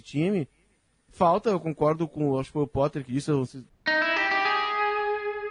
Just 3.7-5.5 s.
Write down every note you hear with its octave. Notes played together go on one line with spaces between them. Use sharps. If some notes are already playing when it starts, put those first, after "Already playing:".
D#4
E4
G4
G4
G#4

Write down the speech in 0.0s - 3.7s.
time, falta, eu concordo com, acho que foi o Potter que disse,